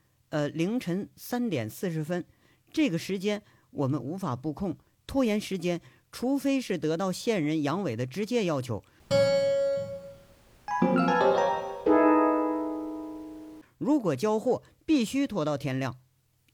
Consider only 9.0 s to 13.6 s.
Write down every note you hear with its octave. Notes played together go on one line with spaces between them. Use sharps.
C#4
G#5 B5
F3 F#3 A#3 C4 F4
F5 E6 F6
B4 G#5 A5
G4 C5 C#5 D#5
B4 C#5 F5 G5 A#5
D#4 E4 G#4 A4 B4